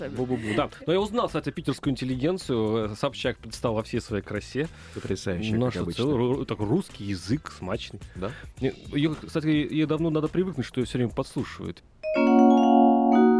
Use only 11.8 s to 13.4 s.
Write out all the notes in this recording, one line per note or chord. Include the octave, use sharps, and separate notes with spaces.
D#5
A#3 C#4 F4 C#5
F#5
F#5
G#5
F5
F#5
A#3 D#4 F#4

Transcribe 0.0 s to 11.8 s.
Бу-бу-бу. Да. Но я узнал, кстати, питерскую интеллигенцию. Собчак предстал во всей своей красе. Потрясающе, а как целый такой русский язык, смачный. Да? Не, её, кстати, ей давно надо привыкнуть, что ее все время подслушивают.